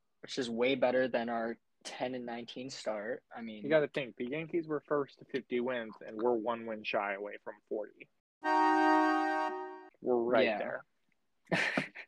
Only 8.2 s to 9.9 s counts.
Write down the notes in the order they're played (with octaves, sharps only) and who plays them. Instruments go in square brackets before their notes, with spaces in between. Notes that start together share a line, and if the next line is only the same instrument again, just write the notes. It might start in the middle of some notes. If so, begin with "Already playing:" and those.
[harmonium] D#4 F#4 G5 A#5